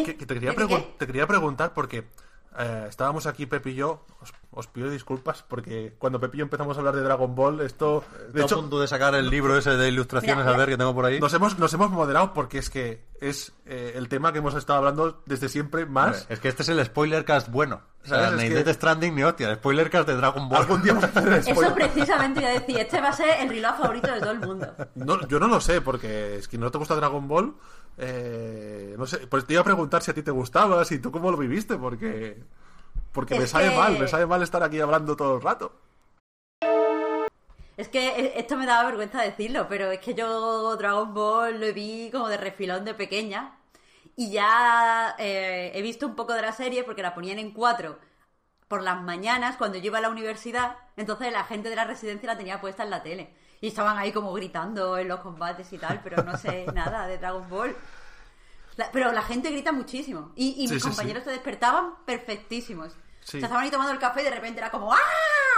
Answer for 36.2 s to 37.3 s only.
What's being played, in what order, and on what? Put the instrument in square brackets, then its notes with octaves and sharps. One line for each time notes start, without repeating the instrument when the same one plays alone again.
[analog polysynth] D#4 A4 [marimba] E5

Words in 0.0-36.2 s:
Que, que te, quería ¿Qué, qué, pregun- qué? te quería preguntar porque eh, estábamos aquí Pepe y yo. Os, os pido disculpas porque cuando Pepe y yo empezamos a hablar de Dragon Ball, esto. De hecho, a punto de sacar el libro ese de ilustraciones Mira, a ver que tengo por ahí. nos hemos, nos hemos moderado porque es que es eh, el tema que hemos estado hablando desde siempre más. Hombre, Es que este es el spoiler cast bueno. O sea, ni que- Death Stranding ni hostia, el spoiler cast de Dragon Ball. Algún día vamos a hacer el Eso precisamente iba a decir, este va a ser el reloj favorito de todo el mundo. No, yo no lo sé, porque es que no te gusta Dragon Ball. Eh, no sé, pues te iba a preguntar si a ti te gustaba, si tú cómo lo viviste, porque. Porque me sabe que- mal, me sabe mal estar aquí hablando todo el rato.